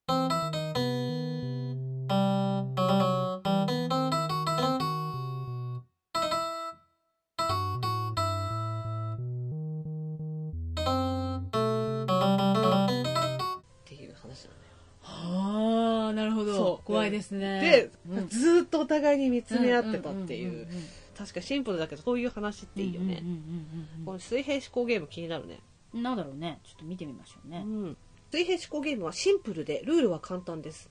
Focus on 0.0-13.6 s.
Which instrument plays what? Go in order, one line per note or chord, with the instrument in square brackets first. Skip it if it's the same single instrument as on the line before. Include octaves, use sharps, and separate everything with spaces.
[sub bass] E3 [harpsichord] C4
[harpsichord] E4
[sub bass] D#3
[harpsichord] D#4
[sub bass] C3 [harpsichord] B3
[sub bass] D#3
C3
[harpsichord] G3
F#3
G3
F#3
[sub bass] E3 [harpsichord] G3
[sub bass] D#3
[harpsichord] B3
[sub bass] E3
[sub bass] D#3 [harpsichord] C4
[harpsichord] E4
F#4
E4
B3
C4
[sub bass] D#3 [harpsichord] F#4
[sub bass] C3
B2
[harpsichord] E4
D#4
E4
E4
[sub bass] G2 [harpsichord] F#4
[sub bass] B2
[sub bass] A2 [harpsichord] F#4
[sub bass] G2 [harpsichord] E4
[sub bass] A2
A2
B2
D#3
D#3
D#3
E2
[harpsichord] D#4
[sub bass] F#2 [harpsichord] C4
[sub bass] B2 [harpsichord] A3
[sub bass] C3
[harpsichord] F#3
G3
G3
A3
F#3
G3
B3
D#4
E4
D#4
F#4